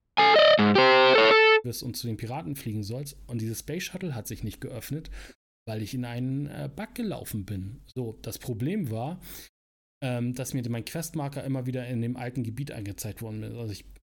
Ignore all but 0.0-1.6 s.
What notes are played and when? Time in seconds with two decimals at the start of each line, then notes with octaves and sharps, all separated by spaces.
0.18 A4 G#5
0.36 D5 D#5
0.59 G#2
0.75 G4 C5
1.15 A4 C#5
1.31 A4